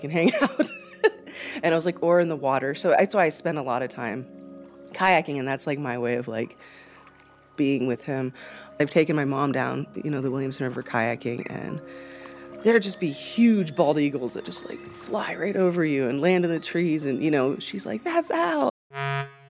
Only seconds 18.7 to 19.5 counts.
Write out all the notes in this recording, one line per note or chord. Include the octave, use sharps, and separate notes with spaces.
C#3